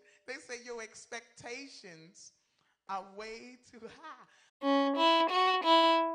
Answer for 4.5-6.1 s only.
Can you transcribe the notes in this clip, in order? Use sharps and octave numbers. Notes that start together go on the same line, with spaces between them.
C#4
E4
F#4
E4